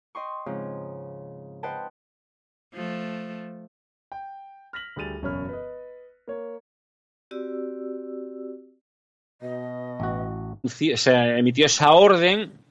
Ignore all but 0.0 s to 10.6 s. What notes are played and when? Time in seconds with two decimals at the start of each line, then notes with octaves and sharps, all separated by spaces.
0.15 D#5 G5 C6 C#6
0.46 G#2 C#3 F3 C4
1.63 B4 C5 D#5 F#5 G5 A5
2.73 F3 A3
4.12 G5
4.73 F6 A#6 B6 F#7
4.96 D2 G3 G#4 A6 D#7 F7
5.22 E1 F#2 C#3 C#5 B5 F6
5.49 B4 D#5
6.28 A#3 C#5
7.31 C4 F#4 G4 D5 E6
9.41 B2 D#5
10.00 A1 F#4